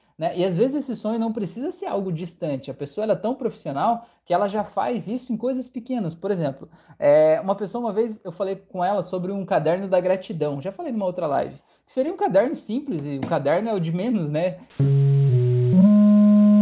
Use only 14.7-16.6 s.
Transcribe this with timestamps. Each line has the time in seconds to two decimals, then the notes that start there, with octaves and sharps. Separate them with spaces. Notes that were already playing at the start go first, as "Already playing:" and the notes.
14.80 C#3
15.29 B2
15.73 F#3
15.80 G#3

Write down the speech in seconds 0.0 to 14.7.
Né? E às vezes esse sonho não precisa ser algo distante. A pessoa é tão profissional que ela já faz isso em coisas pequenas. Por exemplo, é, uma pessoa, uma vez eu falei com ela sobre um caderno da gratidão. Já falei numa outra live. Seria um caderno simples, e o caderno é o de menos, né?